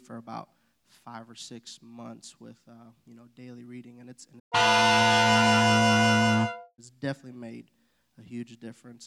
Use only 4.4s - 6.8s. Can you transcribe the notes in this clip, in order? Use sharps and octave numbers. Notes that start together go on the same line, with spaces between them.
A2 B4 F5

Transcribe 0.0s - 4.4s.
for about five or six months with uh, you know daily reading, and it's and